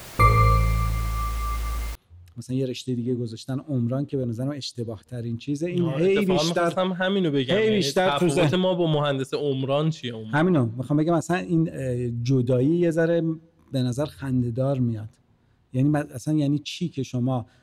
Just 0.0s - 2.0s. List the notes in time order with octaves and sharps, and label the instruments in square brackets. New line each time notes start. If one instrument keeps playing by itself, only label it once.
[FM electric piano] A1 D6 C7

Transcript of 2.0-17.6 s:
مثلا یه رشته دیگه گذاشتن عمران که به نظرم اشتباه ترین چیزه این هی بیشتر همینو بگم. هی یعنی بیشتر تو ما با مهندس عمران چیه؟ عمران. همینو می‌خوام بگم مثلا این جدایی یه ذره به نظر خندهدار میاد. یعنی اصلا یعنی چی که شما